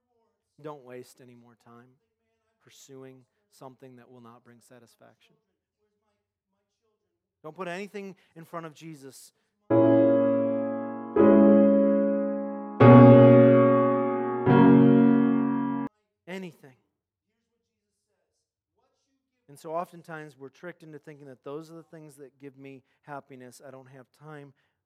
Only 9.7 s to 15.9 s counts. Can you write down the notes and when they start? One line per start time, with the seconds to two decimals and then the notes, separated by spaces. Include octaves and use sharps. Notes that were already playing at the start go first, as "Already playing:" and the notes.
Already playing: A#2 A#3 C#4 E4 G#4
11.16 G#3 C#4 E4 G#4
12.80 B2 A#3 C#4 G#4
14.46 C#3 F#3 A#3